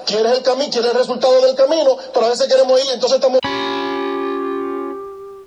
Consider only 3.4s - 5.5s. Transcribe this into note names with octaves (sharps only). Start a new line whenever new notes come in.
C#4 F4 G4 B5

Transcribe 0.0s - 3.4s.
Quieres el camino, quieres el resultado del camino, pero a veces queremos ir, entonces estamos